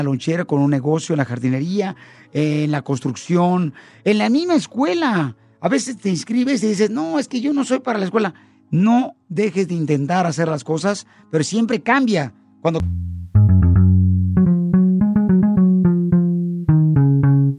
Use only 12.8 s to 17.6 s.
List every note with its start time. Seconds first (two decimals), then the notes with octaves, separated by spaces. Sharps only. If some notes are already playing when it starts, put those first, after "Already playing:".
Already playing: F2
13.35 G#2
13.49 F#2
13.62 F2
13.76 F#2
14.37 F#3
14.46 F3
14.74 F#3
15.01 G#3
15.16 G#3
15.29 F#3
15.43 G#3
15.57 F#3
15.85 F3
16.12 F3
16.69 D#3
16.96 C#3
17.23 C#3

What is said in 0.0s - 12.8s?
lonchera, con un negocio, en la jardinería, en la construcción, en la misma escuela. A veces te inscribes y dices, no, es que yo no soy para la escuela. No dejes de intentar hacer las cosas, pero siempre cambia. Cuando